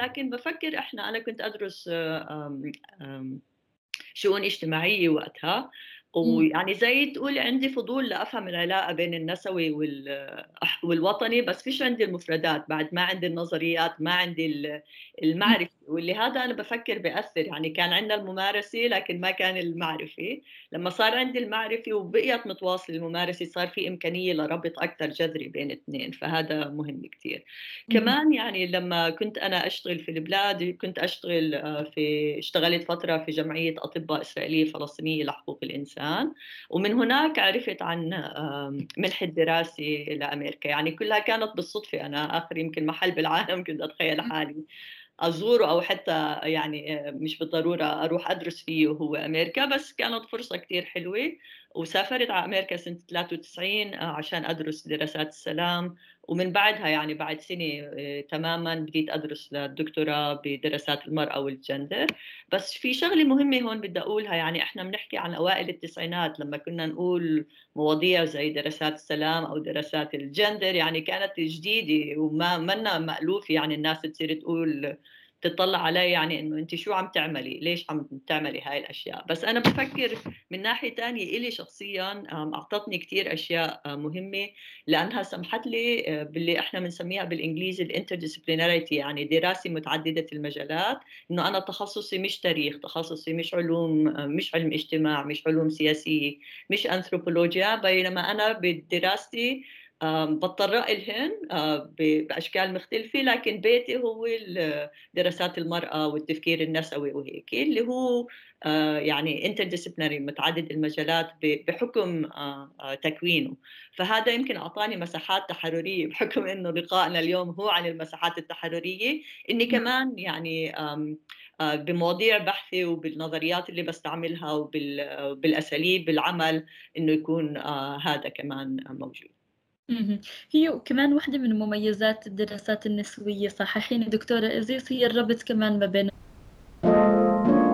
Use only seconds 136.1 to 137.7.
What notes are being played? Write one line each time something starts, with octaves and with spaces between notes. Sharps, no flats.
F3 G#3 A#3 F4 A4 D#5
F3 A#3 C#4 D4 E4 C#5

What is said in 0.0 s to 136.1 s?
لكن بفكر إحنا أنا كنت أدرس آه، شؤون اجتماعية وقتها ويعني زي تقول عندي فضول لأفهم العلاقة بين النسوي والوطني بس فيش عندي المفردات. بعد ما عندي النظريات ما عندي المعرفة واللي هذا أنا بفكر بأثر يعني كان عندنا الممارسة لكن ما كان المعرفة. لما صار عندي المعرفة وبقيت متواصلة الممارسة صار في إمكانية لربط أكثر جذري بين اثنين فهذا مهم كثير كمان يعني لما كنت أنا أشتغل في البلاد كنت أشتغل آه، في اشتغلت فترة في جمعية أطباء إسرائيلية فلسطينية لحقوق الإنسان. ومن هناك عرفت عن منح الدراسة لامريكا يعني كلها كانت بالصدفة أنا آخر يمكن محل بالعالم كنت أتخيل حالي. أزوره أو حتى يعني مش بالضرورة أروح أدرس فيه وهو أمريكا بس كانت فرصة كثير حلوة. وسافرت على أمريكا سنة 93 عشان أدرس دراسات السلام. ومن بعدها يعني بعد سنة آه، تماما بديت أدرس للدكتوراه بدراسات المرأة والجندر. بس في شغلة مهمة هون بدي أقولها يعني إحنا بنحكي عن أوائل التسعينات. لما كنا نقول مواضيع زي دراسات السلام أو دراسات الجندر يعني كانت جديدة وما منا مألوفة. يعني الناس تصير تقول تطلع علي يعني إنه أنت شو عم تعملي؟ ليش عم تعملي هاي الأشياء؟ بس أنا بفكر من ناحية ثانية إلي شخصيا أعطتني كثير أشياء مهمة لأنها سمحت لي آه، باللي إحنا بنسميها بالإنجليزي الانترديسيبليناريتي يعني دراسة متعددة المجالات إنه أنا تخصصي مش تاريخ تخصصي مش علوم مش علم اجتماع مش علوم سياسية مش انثروبولوجيا بينما أنا بدراستي بضطر لهن بأشكال مختلفة لكن بيتي هو دراسات المرأة والتفكير النسوي وهيك اللي هو يعني انترديسيبلينري متعدد المجالات بحكم تكوينه. فهذا يمكن أعطاني مساحات تحررية بحكم إنه لقائنا اليوم هو عن المساحات التحررية. إني نعم. كمان يعني بمواضيع بحثي وبالنظريات اللي بستعملها وبالاساليب بالعمل إنه يكون هذا كمان موجود. هي كمان واحدة من مميزات الدراسات النسوية صححيني دكتورة إزيس هي الربط كمان ما بين